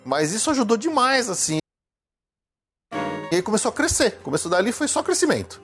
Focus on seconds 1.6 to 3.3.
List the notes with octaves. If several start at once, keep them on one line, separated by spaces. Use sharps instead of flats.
G2 D#3 G#3 A#3 F#4 C#5 A#5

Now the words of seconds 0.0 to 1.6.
Mas isso ajudou demais, assim.